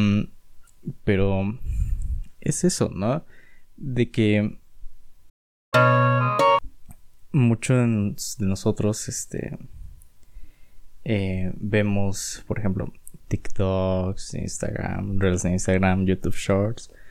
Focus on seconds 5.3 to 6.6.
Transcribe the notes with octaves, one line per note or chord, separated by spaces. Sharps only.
B2 C#5
G#3
A#4 C#5